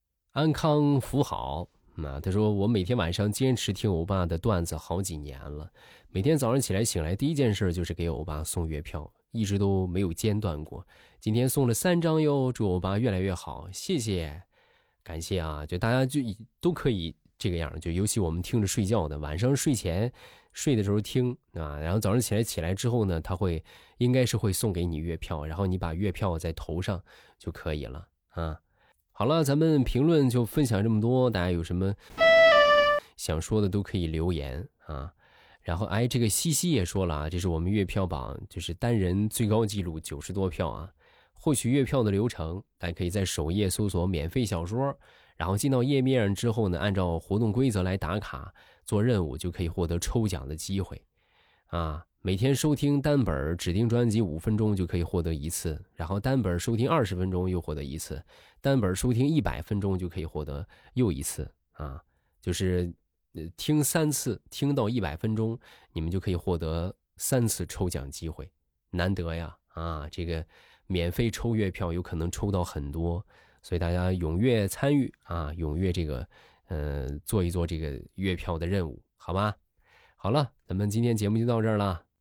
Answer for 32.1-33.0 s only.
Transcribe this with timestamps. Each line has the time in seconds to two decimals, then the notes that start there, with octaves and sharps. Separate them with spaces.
32.19 E5
32.52 D5